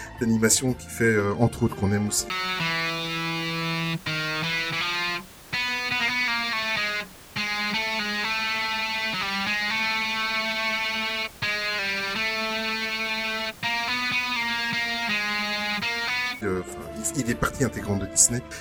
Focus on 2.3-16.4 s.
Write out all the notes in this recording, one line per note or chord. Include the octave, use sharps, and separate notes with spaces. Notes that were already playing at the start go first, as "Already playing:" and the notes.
Already playing: F#3
E3
D#3
E3
E3
F3
B3
B3
A#3
B3
A#3
A3
G#3
G#3
A3
G#3
A3
F#3
G3
G#3
A3
G#3
G3
A3
A#3
B3
B3
A#3
A#3
G#3
A#3
B3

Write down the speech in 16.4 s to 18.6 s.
euh, il est partie intégrante de Disney,